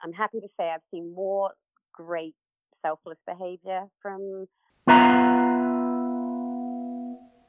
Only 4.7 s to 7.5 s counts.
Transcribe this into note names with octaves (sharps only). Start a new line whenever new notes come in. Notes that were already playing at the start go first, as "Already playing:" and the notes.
B3 F4 B4 E5 A#5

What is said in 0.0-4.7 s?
I'm happy to say I've seen more great selfless behavior from